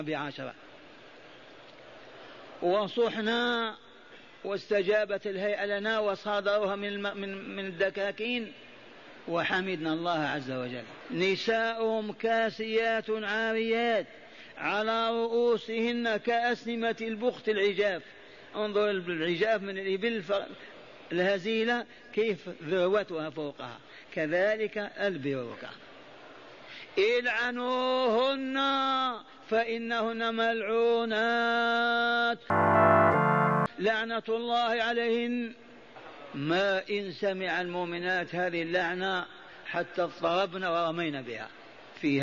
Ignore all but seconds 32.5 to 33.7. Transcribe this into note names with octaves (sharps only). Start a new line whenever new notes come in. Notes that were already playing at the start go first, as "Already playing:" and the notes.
Already playing: G2 E3 A3 D4 F4
E5
D3 F3 A3 F5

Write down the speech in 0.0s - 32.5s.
بعشرة؟ وصحنا واستجابت الهيئة لنا وصادروها من من من الدكاكين وحمدنا الله عز وجل. نساؤهم كاسيات عاريات. على رؤوسهن كأسنمة البخت العجاف. انظر العجاف من الإبل الهزيلة كيف ذروتها فوقها. كذلك البركة العنوهن فإنهن ملعونات.